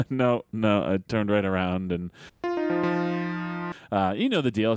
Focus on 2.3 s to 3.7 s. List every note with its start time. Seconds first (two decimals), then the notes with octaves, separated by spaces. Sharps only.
2.44 F4
2.57 D#4
2.70 F3
2.83 F3